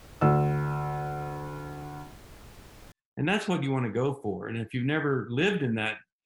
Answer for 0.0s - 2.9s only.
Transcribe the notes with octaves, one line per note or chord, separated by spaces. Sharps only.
D2 E6